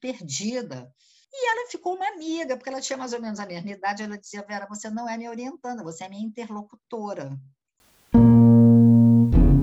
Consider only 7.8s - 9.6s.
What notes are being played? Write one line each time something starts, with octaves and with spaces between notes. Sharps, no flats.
A#2 A#3
F1 E2 A2 C#3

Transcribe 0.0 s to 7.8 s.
perdida. E ela ficou uma amiga, porque ela tinha mais ou menos a mesma idade. Ela dizia: Vera, você não é minha orientanda, você é minha interlocutora.